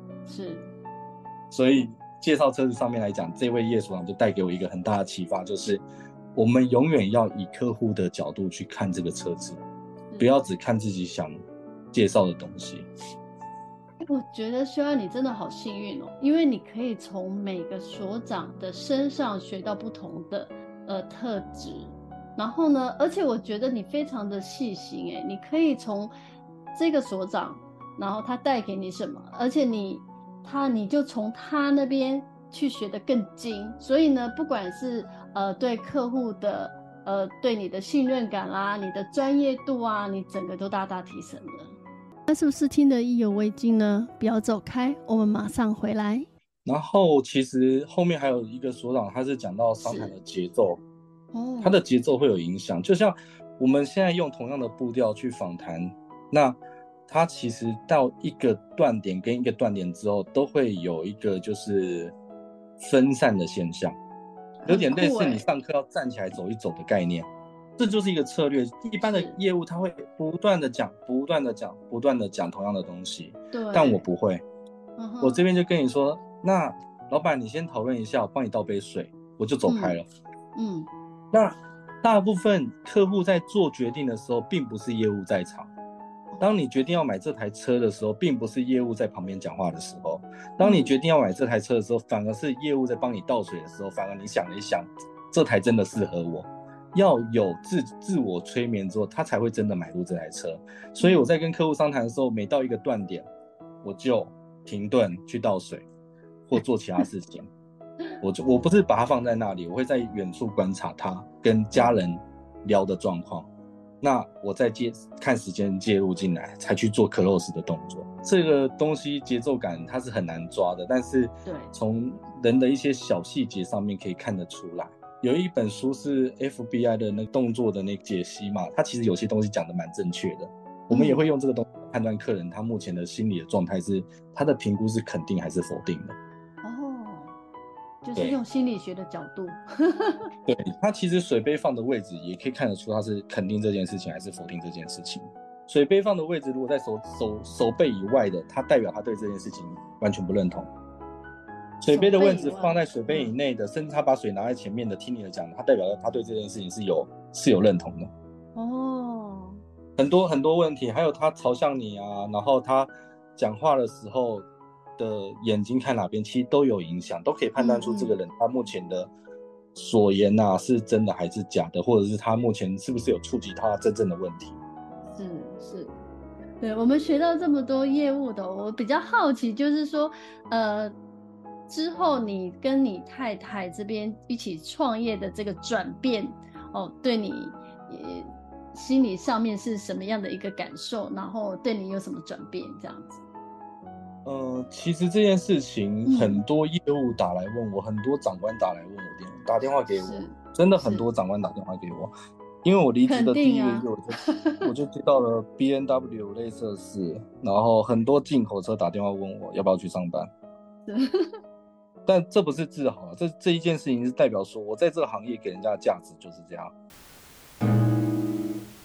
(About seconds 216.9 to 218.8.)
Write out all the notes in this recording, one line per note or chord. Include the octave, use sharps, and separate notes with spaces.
A#2 G#3 B3 D#4 E4